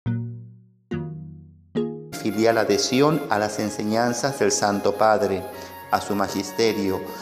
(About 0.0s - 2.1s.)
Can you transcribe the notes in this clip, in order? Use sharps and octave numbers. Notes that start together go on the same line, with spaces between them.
A#2 F#3 A#3
F2 D#3 F#3 A#3 F4
D#3 A#3 F4 G#4